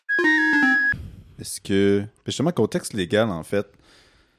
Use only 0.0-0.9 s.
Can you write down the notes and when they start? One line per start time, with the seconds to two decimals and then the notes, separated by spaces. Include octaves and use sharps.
0.09 G#6
0.19 F4
0.24 D#4 A#6
0.38 G#6
0.53 D4
0.63 C4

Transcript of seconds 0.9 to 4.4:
Est-ce que. Ben, justement, contexte légal, en fait,